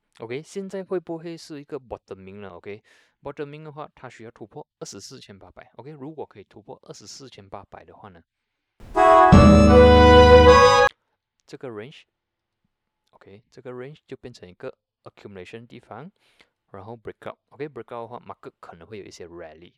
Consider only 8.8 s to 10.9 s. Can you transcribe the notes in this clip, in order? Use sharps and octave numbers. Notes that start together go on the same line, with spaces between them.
E4 F#4 G#4
D#2 G#2 G#3 D5 E6
B4 F#5 B5
C#5 G#5 D#6